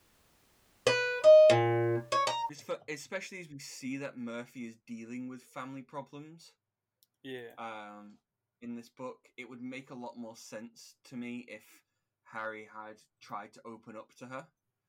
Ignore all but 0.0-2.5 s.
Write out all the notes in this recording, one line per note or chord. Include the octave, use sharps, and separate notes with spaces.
B4
D#5
A#2
C#5
A#5